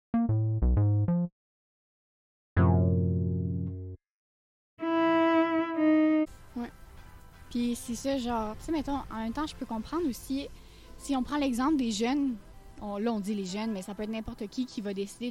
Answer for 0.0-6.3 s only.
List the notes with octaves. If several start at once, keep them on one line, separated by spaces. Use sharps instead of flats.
A#3
A2
B1
G#2
F3
F#2 A2 C3 F3
E4
D#4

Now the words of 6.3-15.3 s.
Puis c'est ça, genre, tu sais, mettons, en même temps, je peux comprendre aussi, si on prend l'exemple des jeunes, on- là on dit les jeunes, mais ça peut être n'importe qui qui va décider